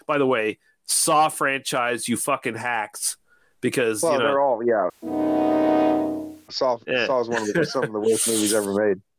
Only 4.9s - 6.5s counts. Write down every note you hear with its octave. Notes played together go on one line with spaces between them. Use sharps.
F#2 C3 A3 B3 D#4